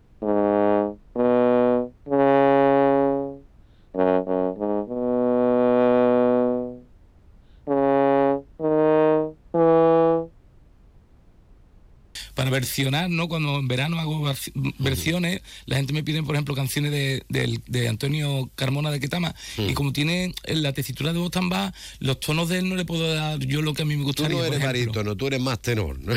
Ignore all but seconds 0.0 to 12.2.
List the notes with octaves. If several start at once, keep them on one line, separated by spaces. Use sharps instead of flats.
G#2
B2
C#3
F#2
F#2
G#2
B2
C#3
D#3
E3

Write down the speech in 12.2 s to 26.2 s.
para versionar, ¿no? Cuando en verano hago versi- versiones, la gente me pide, por ejemplo, canciones de, del- de Antonio Carmona de Ketama, y como tiene la tesitura de voz tan baja, los tonos de él no le puedo dar yo lo que a mí me Tú gustaría. no por eres barítono, tú eres más tenor, ¿no?